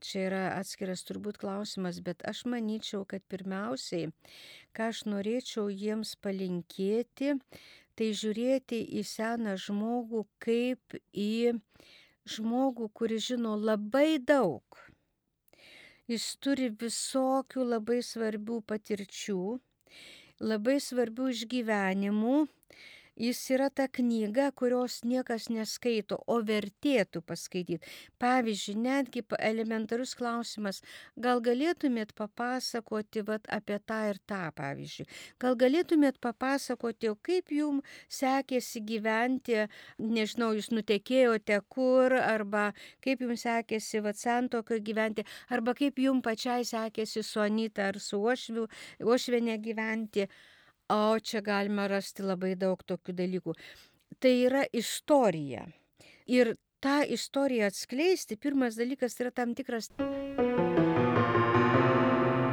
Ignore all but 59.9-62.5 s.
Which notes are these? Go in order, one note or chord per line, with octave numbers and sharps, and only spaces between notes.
C#4
B3
F3
E3
B2
A#2
A#2
B2
C3